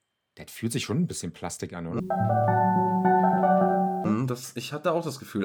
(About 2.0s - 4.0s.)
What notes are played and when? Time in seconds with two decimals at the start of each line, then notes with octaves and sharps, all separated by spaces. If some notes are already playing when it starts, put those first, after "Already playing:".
Already playing: F#3
2.10 E5 G5
2.20 A2
2.29 D5 F#5
2.48 F#3 F#5 A5
2.76 F#3
3.05 F#3 F#5 A5
3.24 E5 G5
3.33 F#3
3.43 D5 F#5
3.61 F#3 E5 G5